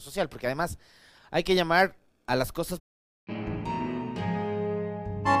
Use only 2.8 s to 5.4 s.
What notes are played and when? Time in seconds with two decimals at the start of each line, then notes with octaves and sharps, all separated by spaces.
3.29 A2 G#3 D4
3.47 E3 D#4
3.65 B2 A3 A#5
4.16 G#2 F3 G#3 G#4
5.05 G2 C#3
5.25 B3 C#4 E4 A5 C6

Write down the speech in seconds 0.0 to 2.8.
social, porque además hay que llamar a las cosas